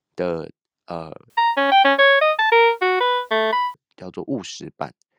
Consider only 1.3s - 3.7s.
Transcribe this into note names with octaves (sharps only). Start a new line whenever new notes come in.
A#5
C#4
G5
C#4
C#5
D#5
A5
A#4
F#4
B4
A3
B5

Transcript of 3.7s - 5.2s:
叫做务实版，